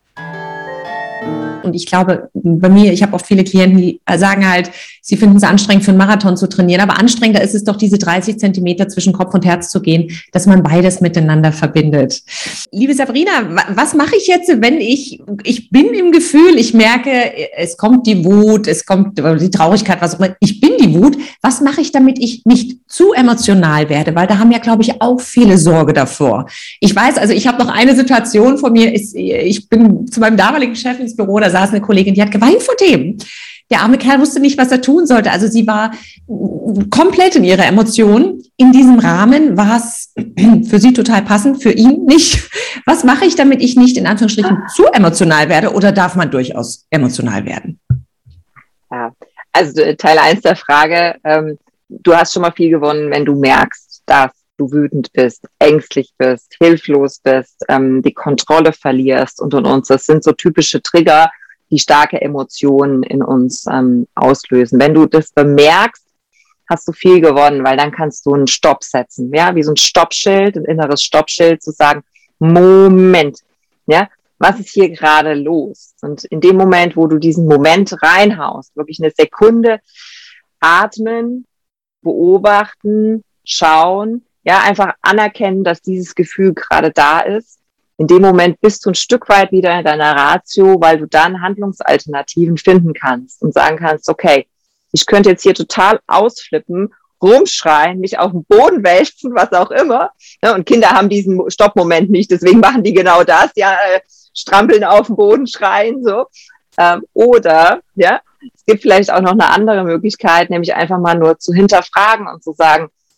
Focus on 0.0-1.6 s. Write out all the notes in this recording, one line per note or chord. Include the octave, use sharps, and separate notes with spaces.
E2 D3 B5 G#6
G4 A4
C5 A#6
G3 A3 F5 A5
A#2 D#3 A4
F3 G6